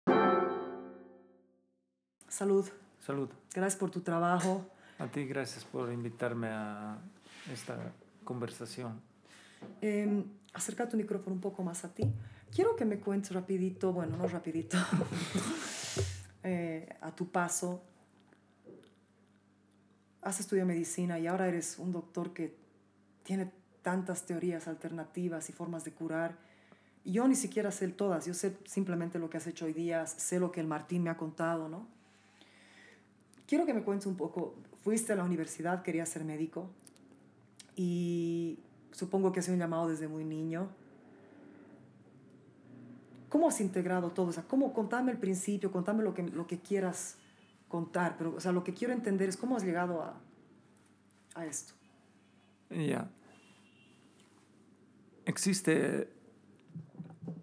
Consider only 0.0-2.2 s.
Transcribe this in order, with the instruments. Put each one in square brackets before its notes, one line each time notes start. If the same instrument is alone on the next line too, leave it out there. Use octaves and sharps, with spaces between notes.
[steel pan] G3 C4 F4 F#4 A4 G5